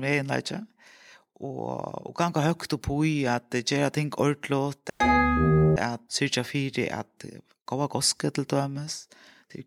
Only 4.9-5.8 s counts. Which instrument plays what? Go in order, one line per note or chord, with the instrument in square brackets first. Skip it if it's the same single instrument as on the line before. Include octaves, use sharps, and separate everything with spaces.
[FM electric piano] D2 B3 [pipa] G#4
[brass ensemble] D#2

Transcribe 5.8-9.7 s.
att söka fyra att gå goske till dömes til